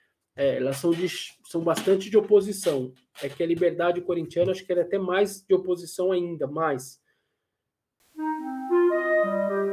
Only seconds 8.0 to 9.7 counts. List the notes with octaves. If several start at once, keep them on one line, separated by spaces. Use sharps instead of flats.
D#4
C4
F4
D#5
G3
G4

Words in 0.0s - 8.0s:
é, elas são, de, são bastante de oposição. É que a Liberdade Corintiana, acho que ela é até mais de oposição ainda, mais.